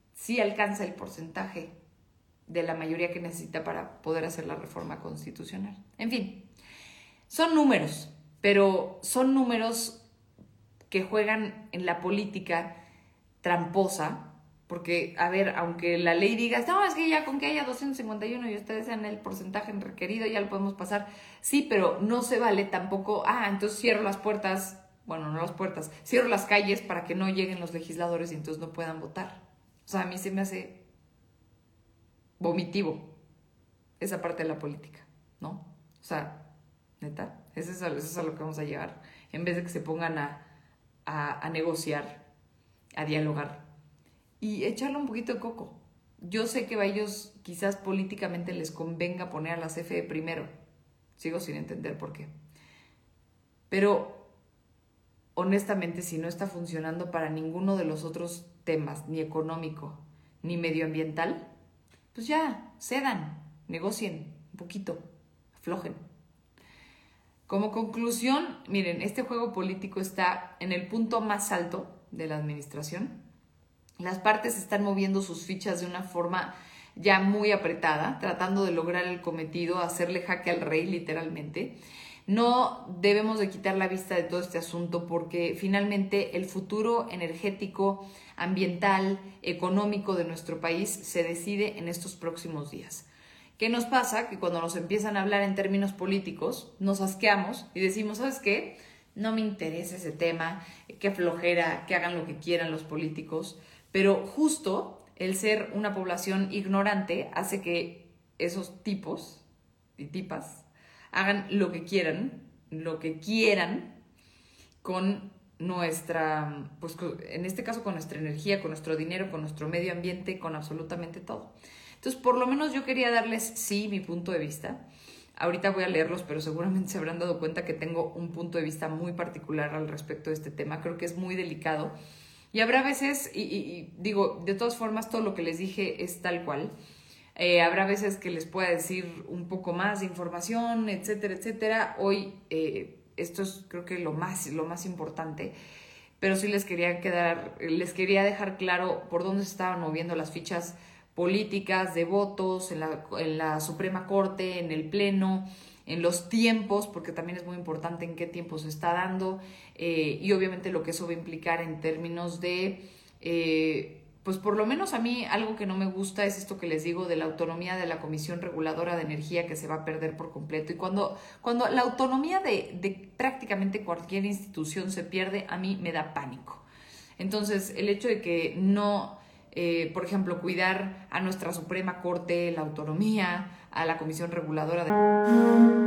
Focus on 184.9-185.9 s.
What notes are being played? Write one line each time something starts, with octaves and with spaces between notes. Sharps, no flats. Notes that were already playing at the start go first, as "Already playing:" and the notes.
Already playing: G#3
A#3